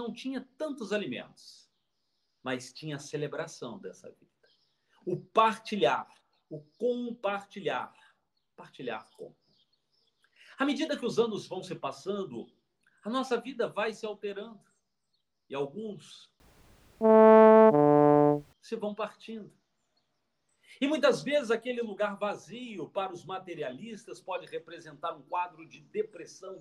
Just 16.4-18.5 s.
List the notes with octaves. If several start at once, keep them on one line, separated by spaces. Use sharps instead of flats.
A3
D3